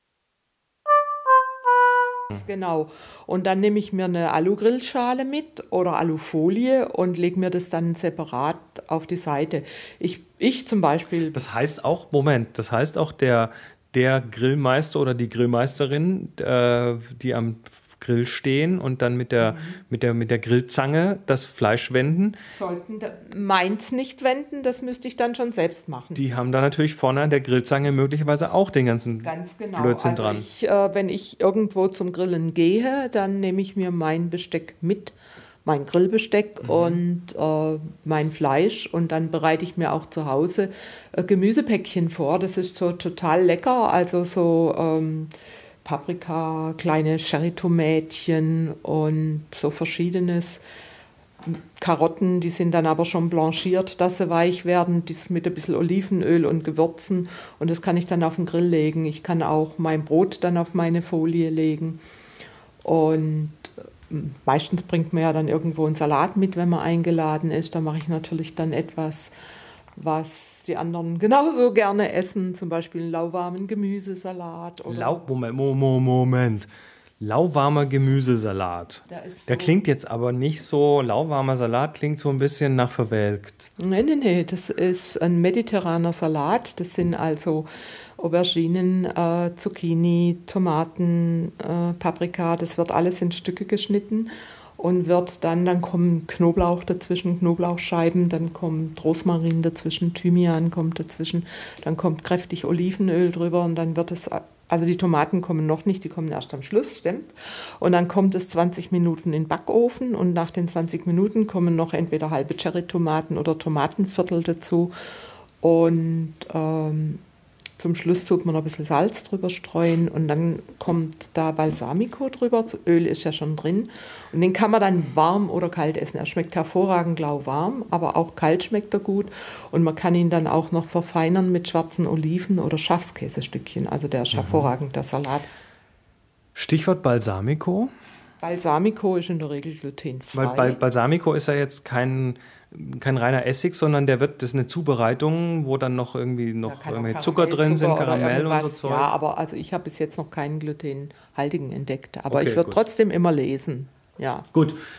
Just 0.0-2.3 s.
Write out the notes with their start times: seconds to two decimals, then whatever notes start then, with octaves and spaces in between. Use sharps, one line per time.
0.88 D5
1.27 C5
1.66 B4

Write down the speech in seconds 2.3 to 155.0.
Ganz genau. Und dann nehme ich mir eine Alu-Grillschale mit oder Alufolie und lege mir das dann separat auf die Seite. Ich, ich zum Beispiel. Das heißt auch, Moment, das heißt auch der der Grillmeister oder die Grillmeisterin, äh, die am Grill stehen und dann mit der, mhm. mit der, mit der Grillzange das Fleisch wenden. Sollten meins nicht wenden, das müsste ich dann schon selbst machen. Die haben da natürlich vorne an der Grillzange möglicherweise auch den ganzen Ganz genau. Blödsinn also dran. Ich, äh, wenn ich irgendwo zum Grillen gehe, dann nehme ich mir mein Besteck mit mein Grillbesteck mhm. und äh, mein Fleisch und dann bereite ich mir auch zu Hause äh, Gemüsepäckchen vor. Das ist so total lecker, also so ähm, Paprika, kleine Cherrytomätchen und so verschiedenes. Karotten, die sind dann aber schon blanchiert, dass sie weich werden, dies mit ein bisschen Olivenöl und Gewürzen und das kann ich dann auf den Grill legen. Ich kann auch mein Brot dann auf meine Folie legen und meistens bringt man ja dann irgendwo einen Salat mit, wenn man eingeladen ist. Da mache ich natürlich dann etwas, was die anderen genauso gerne essen, zum Beispiel einen lauwarmen Gemüsesalat. Oder Lau Moment, Moment. Lauwarmer Gemüsesalat. Der, so Der klingt jetzt aber nicht so, lauwarmer Salat klingt so ein bisschen nach verwelkt. Nein, nein, nein, das ist ein mediterraner Salat. Das sind also Auberginen, äh, Zucchini, Tomaten, äh, Paprika, das wird alles in Stücke geschnitten und wird dann, dann kommen Knoblauch dazwischen, Knoblauchscheiben, dann kommt Rosmarin dazwischen, Thymian kommt dazwischen, dann kommt kräftig Olivenöl drüber und dann wird es, also die Tomaten kommen noch nicht, die kommen erst am Schluss, stimmt. Und dann kommt es 20 Minuten in den Backofen und nach den 20 Minuten kommen noch entweder halbe Cherry-Tomaten oder Tomatenviertel dazu und ähm, Zum Schluss tut man noch ein bisschen Salz drüber streuen und dann kommt da Balsamico drüber. Das Öl ist ja schon drin. Und den kann man dann warm oder kalt essen. Er schmeckt hervorragend lauwarm, aber auch kalt schmeckt er gut. Und man kann ihn dann auch noch verfeinern mit schwarzen Oliven oder Schafskäsestückchen. Also der ist Mhm. hervorragend, der Salat. Stichwort Balsamico. Balsamico ist in der Regel glutenfrei. Weil Bal Balsamico ist ja jetzt kein, kein reiner Essig, sondern der wird, das ist eine Zubereitung, wo dann noch irgendwie noch irgendwie Zucker drin sind, Karamellzucker oder Karamell und so. Zeug. Ja, aber also ich habe bis jetzt noch keinen glutenhaltigen entdeckt. Aber Okay, ich würde trotzdem immer lesen. Ja. Gut,